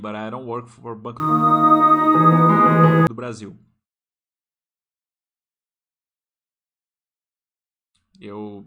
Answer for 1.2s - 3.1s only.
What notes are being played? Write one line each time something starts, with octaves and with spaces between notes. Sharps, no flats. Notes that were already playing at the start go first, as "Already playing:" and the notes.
Already playing: D#3 D#6
A#3
D#4
D#4
D#4
D#4
E3
B3
G#3
E3
E3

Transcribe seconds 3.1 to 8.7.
do Brasil. Eu,